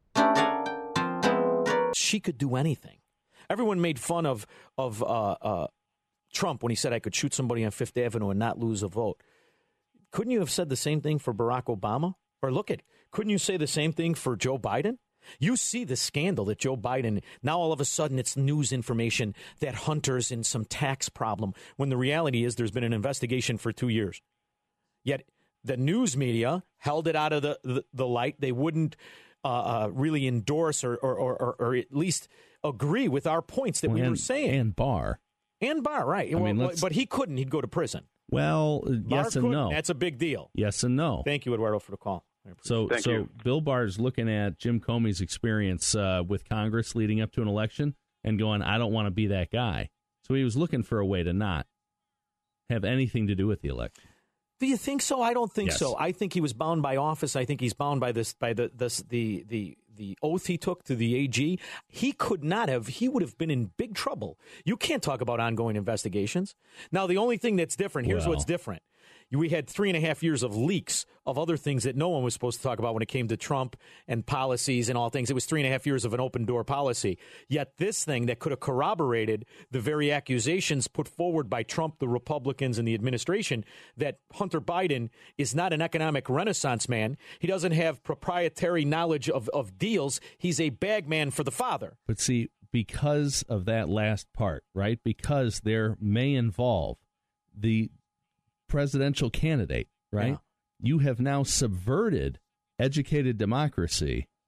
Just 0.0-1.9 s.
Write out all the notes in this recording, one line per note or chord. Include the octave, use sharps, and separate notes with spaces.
A3 C#4 D4 E4 G4
A4 A#4 D5 F5 F#5 G#5
G5
F3 C4 F4
F3 G#3 B3 C4 E4
A#4 B4 C#5 D5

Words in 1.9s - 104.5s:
She could do anything. Everyone made fun of of uh, uh, Trump when he said I could shoot somebody on Fifth Avenue and not lose a vote. Couldn't you have said the same thing for Barack Obama? Or look at, couldn't you say the same thing for Joe Biden? You see the scandal that Joe Biden, now all of a sudden it's news information that Hunter's in some tax problem, when the reality is there's been an investigation for two years. Yet the news media held it out of the, the, the light. They wouldn't uh, uh, really endorse or, or, or, or, or at least agree with our points that we and, were saying. And Barr. And Barr, right. I mean, Well, let's- but he couldn't. He'd go to prison. Well, Barr yes and no. That's a big deal. Yes and no. Thank you, Eduardo, for the call. So. Thank so you. Bill is looking at Jim Comey's experience uh, with Congress leading up to an election and going, I don't want to be that guy. So he was looking for a way to not have anything to do with the election. Do you think so? I don't think Yes. so. I think he was bound by office. I think he's bound by this by the this the the the oath he took to the AG. He could not have. He would have been in big trouble. You can't talk about ongoing investigations. Now, the only thing that's different here's Well. what's different. We had three and a half years of leaks of other things that no one was supposed to talk about when it came to Trump and policies and all things. It was three and a half years of an open door policy. Yet this thing that could have corroborated the very accusations put forward by Trump, the Republicans, and the administration that Hunter Biden is not an economic renaissance man. He doesn't have proprietary knowledge of, of deals. He's a bagman for the father. But see, because of that last part, right? Because there may involve the presidential candidate, right? Yeah. You have now subverted educated democracy